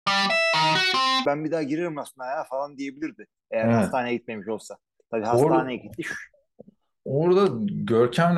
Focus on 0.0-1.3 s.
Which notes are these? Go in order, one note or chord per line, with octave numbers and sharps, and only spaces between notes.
G3
E5
D#3
F#4
C4